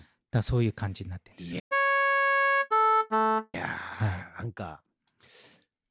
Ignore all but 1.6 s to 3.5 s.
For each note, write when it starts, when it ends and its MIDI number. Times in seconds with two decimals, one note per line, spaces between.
1.72 2.61 73
2.71 3.00 69
3.12 3.38 57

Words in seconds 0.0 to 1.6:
だそういう感じになってるんですよ。